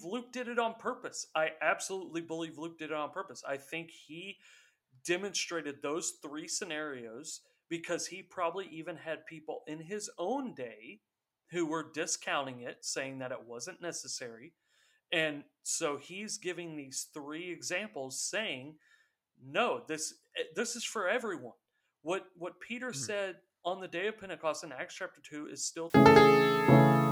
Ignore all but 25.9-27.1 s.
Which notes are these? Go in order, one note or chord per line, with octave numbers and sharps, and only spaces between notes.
C#3 E3 A3 C#4 G#4
A4
G#4
C#3 E3 A3 C#4